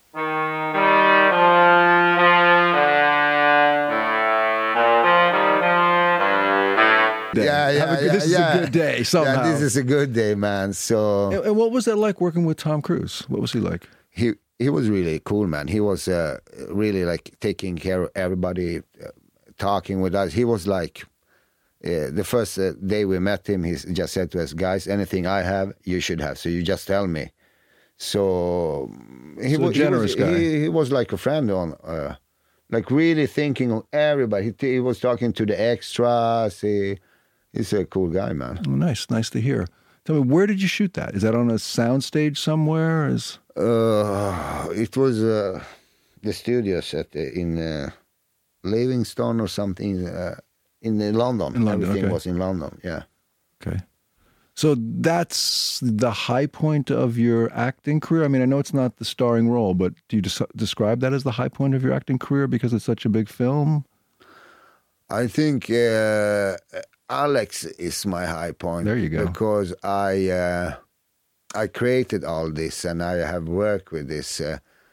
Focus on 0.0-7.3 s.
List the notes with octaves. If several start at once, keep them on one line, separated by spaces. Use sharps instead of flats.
D#3
D#3 G3
F3
F3
D3
A2
A#2
F3
D#3 G3
F3
G2
A2